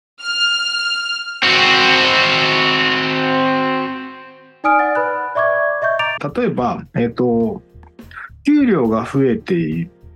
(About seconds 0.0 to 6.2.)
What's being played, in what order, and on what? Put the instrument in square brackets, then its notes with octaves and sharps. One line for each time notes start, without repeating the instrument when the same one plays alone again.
[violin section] F6
[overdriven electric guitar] C4 F#4
[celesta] D#4 D5 G#5 D#6 F6 D7
D5 F#5 A6
B4 B5 F#6
D5 E5 C#6 D6 G#6
D#5 E5 C#6 G6
A#5 D6 A6 D7 F7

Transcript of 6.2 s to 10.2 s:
例えば、えっと、給料が増えてい